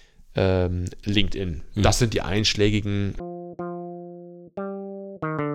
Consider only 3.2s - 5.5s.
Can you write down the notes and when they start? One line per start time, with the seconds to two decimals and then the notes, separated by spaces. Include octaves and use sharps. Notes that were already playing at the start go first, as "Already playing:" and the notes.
Already playing: F3
3.59 F3
4.57 G3
5.22 D#3
5.39 D3